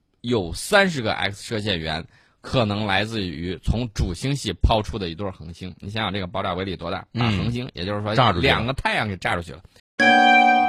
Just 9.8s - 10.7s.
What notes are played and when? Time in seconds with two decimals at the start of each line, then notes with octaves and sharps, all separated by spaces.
10.00 A#3 B3 D4 C#5 G5 C#6 E6 G#6